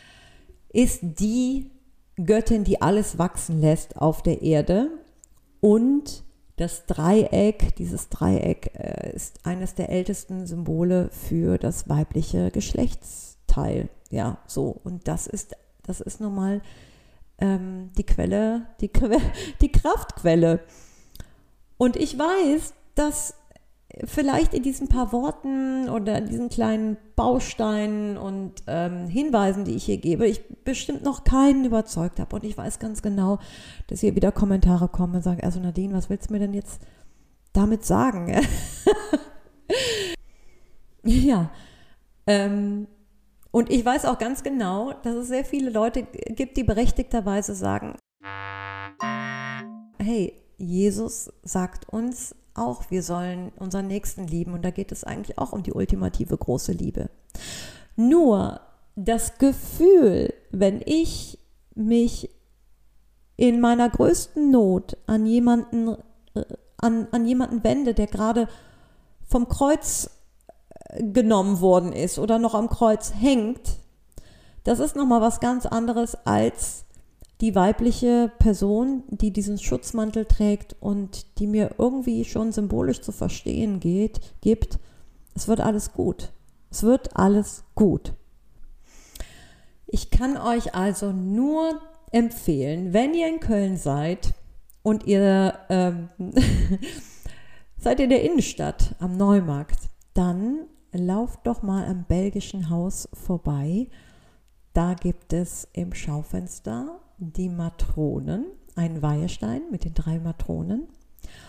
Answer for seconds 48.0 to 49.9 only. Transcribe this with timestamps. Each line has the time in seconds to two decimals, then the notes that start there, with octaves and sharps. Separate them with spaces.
48.23 G2
49.00 C3 A3 F5 C6 A#6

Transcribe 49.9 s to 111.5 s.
hey, Jesus sagt uns, auch, wir sollen unseren Nächsten lieben und da geht es eigentlich auch um die ultimative große Liebe. Nur das Gefühl, wenn ich mich in meiner größten Not an jemanden, äh, an, an jemanden wende, der gerade vom Kreuz äh, genommen worden ist oder noch am Kreuz hängt, das ist nochmal was ganz anderes als die weibliche Person, die diesen Schutzmantel trägt und die mir irgendwie schon symbolisch zu verstehen geht, gibt, es wird alles gut. Es wird alles gut. Ich kann euch also nur empfehlen, wenn ihr in Köln seid und ihr ähm, seid in der Innenstadt am Neumarkt, dann lauft doch mal am belgischen Haus vorbei. Da gibt es im Schaufenster die Matronen, einen Weihestein mit den drei Matronen.